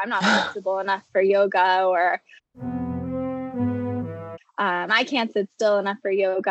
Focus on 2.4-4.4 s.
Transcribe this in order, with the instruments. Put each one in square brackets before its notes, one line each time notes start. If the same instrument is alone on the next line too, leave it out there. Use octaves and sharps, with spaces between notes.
[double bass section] F2 C3 B3
C4
G#2 B3
E3